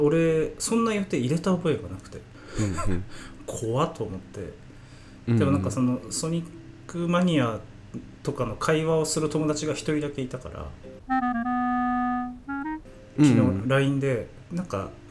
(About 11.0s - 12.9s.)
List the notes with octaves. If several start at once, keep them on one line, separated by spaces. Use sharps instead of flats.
C4
B3
A#3
B3
C#4
D#4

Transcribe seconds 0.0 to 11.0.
で俺そんな予定入れた覚えがなくて。うん怖っと思って。うんでもなんかそのソニックマニアとかの会話をする友達が一人だけいたから